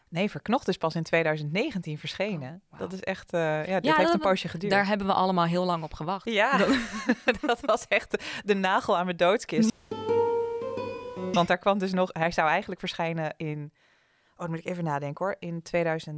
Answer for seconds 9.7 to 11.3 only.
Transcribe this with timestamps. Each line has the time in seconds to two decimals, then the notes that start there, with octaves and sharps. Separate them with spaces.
9.91 A4
10.09 A#4
10.61 C5
10.77 B4
11.16 F#3